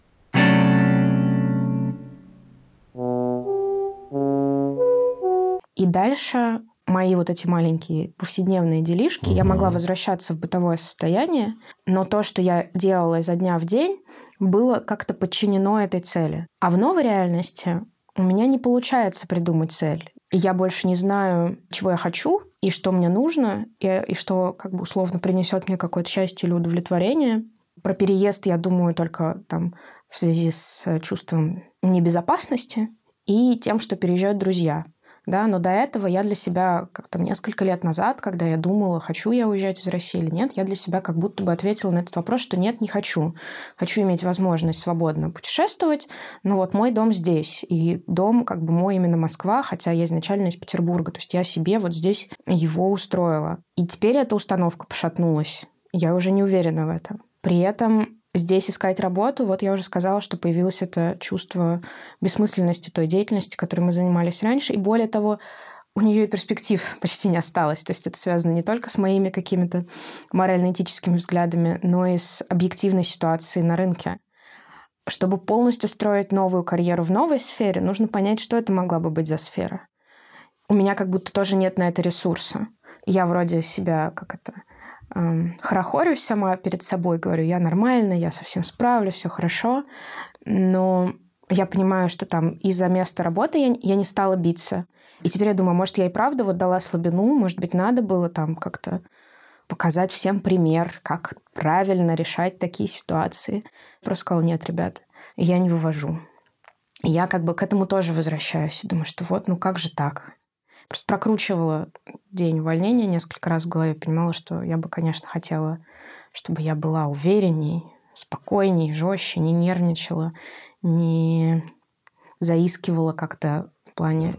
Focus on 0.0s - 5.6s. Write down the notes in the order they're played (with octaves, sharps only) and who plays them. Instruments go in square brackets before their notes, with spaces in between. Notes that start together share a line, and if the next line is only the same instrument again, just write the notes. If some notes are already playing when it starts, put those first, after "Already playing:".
[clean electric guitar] C3 F#3 A3 B3 C#4 D4
[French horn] B2
G4
C#3
B4
F#4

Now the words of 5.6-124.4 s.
И дальше мои вот эти маленькие повседневные делишки, угу. я могла возвращаться в бытовое состояние, но то, что я делала изо дня в день, было как-то подчинено этой цели. А в новой реальности у меня не получается придумать цель. Я больше не знаю, чего я хочу, и что мне нужно, и, и что как бы условно принесет мне какое-то счастье или удовлетворение. Про переезд я думаю только там в связи с чувством небезопасности и тем, что переезжают друзья. Да, но до этого я для себя, как там несколько лет назад, когда я думала, хочу я уезжать из России или нет, я для себя как будто бы ответила на этот вопрос, что нет, не хочу. Хочу иметь возможность свободно путешествовать, но вот мой дом здесь, и дом как бы мой именно Москва, хотя я изначально из Петербурга, то есть я себе вот здесь его устроила. И теперь эта установка пошатнулась. Я уже не уверена в этом. При этом здесь искать работу, вот я уже сказала, что появилось это чувство бессмысленности той деятельности, которой мы занимались раньше. И более того, у нее и перспектив почти не осталось. То есть это связано не только с моими какими-то морально-этическими взглядами, но и с объективной ситуацией на рынке. Чтобы полностью строить новую карьеру в новой сфере, нужно понять, что это могла бы быть за сфера. У меня как будто тоже нет на это ресурса. Я вроде себя, как это, хорохорюсь сама перед собой, говорю, я нормально, я совсем справлюсь, все хорошо, но я понимаю, что там из-за места работы я, я не стала биться. И теперь я думаю, может, я и правда вот дала слабину, может быть, надо было там как-то показать всем пример, как правильно решать такие ситуации. Просто сказала, нет, ребят, я не вывожу. И я как бы к этому тоже возвращаюсь. Думаю, что вот, ну как же так? Просто прокручивала день увольнения несколько раз в голове, понимала, что я бы, конечно, хотела, чтобы я была уверенней, спокойней, жестче, не нервничала, не заискивала как-то в плане...